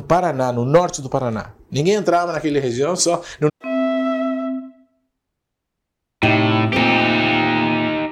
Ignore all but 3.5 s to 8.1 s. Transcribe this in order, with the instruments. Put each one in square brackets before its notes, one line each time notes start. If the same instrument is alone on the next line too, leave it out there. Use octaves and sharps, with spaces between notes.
[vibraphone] C4 [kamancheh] E5
[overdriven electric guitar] A2 [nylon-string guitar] C3 D#4 G4
[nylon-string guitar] A#2 A3 C4 [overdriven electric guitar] D#4 G4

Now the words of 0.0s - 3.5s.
Paraná, no norte do Paraná. Ninguém entrava naquela região, só no